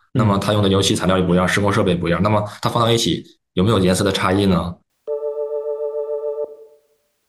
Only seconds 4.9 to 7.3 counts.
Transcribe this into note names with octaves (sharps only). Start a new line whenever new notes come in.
A4 D5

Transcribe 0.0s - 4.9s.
那么它用的油漆材料也不一样，施工设备不一样。那么它放到一起有没有颜色的差异呢？